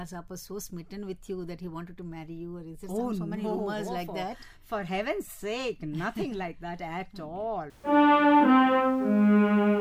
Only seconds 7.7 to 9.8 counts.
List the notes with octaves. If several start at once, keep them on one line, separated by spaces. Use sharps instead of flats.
D4
C4
G#3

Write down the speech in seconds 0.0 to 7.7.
Saab was so smitten with you that he wanted to marry you, or is there some, so many Oh, no, rumors oh, like for, that? For heaven's sake, nothing like that at all.